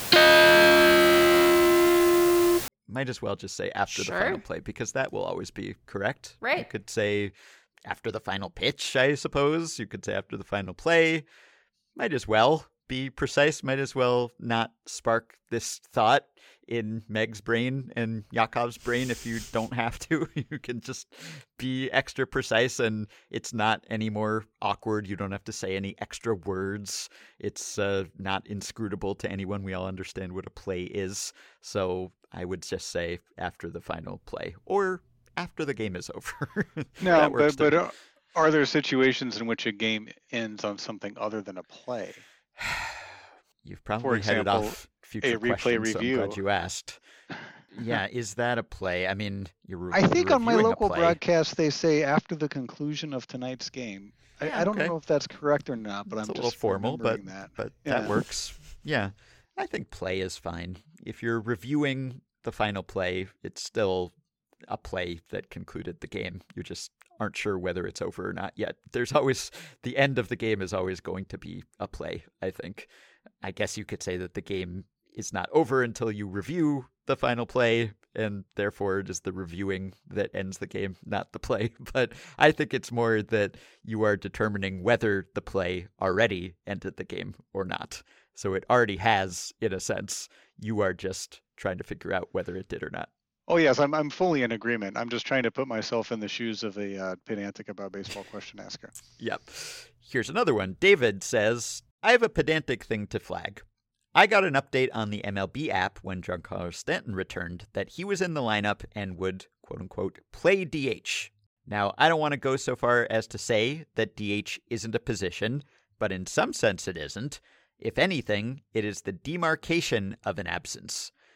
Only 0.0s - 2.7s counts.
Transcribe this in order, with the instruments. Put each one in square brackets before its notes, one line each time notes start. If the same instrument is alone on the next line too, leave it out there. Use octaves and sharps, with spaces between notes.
[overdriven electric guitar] F4 D#5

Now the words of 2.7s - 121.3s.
Might as well just say after Sure. the final play because that will always be correct. Right. You could say after the final pitch, I suppose. You could say after the final play. Might as well be precise. Might as well not spark this thought in Meg's brain and Yakov's brain if you don't have to. You can just be extra precise and it's not any more awkward. You don't have to say any extra words. It's uh, not inscrutable to anyone. We all understand what a play is. So I would just say after the final play or after the game is over. No, but but are there situations in which a game ends on something other than a play? You've probably headed example, off future replay questions, so I'm glad you asked. Yeah, is that a play? I mean, you're. re- I think on my local broadcast they say after the conclusion of tonight's game. I, Yeah, I don't okay. know if that's correct or not, but It's I'm a just little formal, but that. but Yeah. that works. Yeah, I think play is fine. If you're reviewing the final play, it's still a play that concluded the game. You're just aren't sure whether it's over or not yet. There's always the end of the game is always going to be a play. I think. I guess you could say that the game is not over until you review the final play, and therefore it is the reviewing that ends the game, not the play. But I think it's more that you are determining whether the play already ended the game or not. So it already has, in a sense. You are just trying to figure out whether it did or not. Oh yes, I'm I'm fully in agreement. I'm just trying to put myself in the shoes of a uh, pedantic about baseball question asker. Yep. Here's another one. David says, I have a pedantic thing to flag. I got an update on the MLB app when Giancarlo Stanton returned that he was in the lineup and would, quote unquote, play DH. Now, I don't want to go so far as to say that DH isn't a position, but in some sense it isn't. If anything, it is the demarcation of an absence.